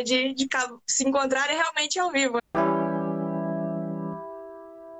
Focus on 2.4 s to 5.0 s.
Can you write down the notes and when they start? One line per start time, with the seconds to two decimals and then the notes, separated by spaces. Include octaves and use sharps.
2.55 E3 G3 C#4 E4 G4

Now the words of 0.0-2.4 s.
de, de se encontrarem realmente ao vivo,